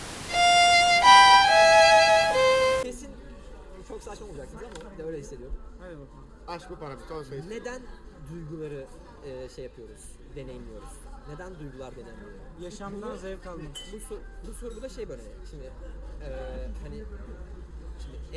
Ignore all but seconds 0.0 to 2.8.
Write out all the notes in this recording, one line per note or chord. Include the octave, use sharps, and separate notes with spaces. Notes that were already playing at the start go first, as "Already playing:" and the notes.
F5
G5 B5
E5 G#5
C5